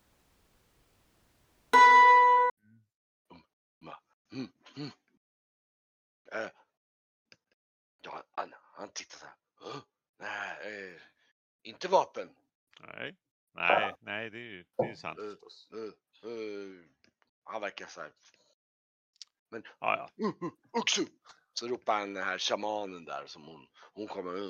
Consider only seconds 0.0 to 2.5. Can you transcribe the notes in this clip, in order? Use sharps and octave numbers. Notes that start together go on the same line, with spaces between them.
B4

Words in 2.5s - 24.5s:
Mm. Mm. Mm. Eh, ja, han, han tittar så här. "Åh, nej, eh, inte vapen. Nej, nej, nej, det är ju, det är ju sant förstås. Eh, eh, han verkar så här. Ja, ja. Uh, uh, Uxu! Så ropar han den här shamanen där som hon, hon kommer